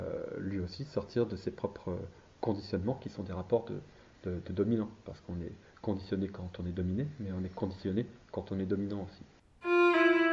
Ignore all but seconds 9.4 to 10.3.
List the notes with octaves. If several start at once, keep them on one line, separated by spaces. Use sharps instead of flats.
F4
E4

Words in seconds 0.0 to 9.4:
lui aussi sortir de ses propres conditionnements qui sont des rapports de, de, dominant, parce qu'on est conditionné quand on est dominé, mais on est conditionné quand on est dominant aussi.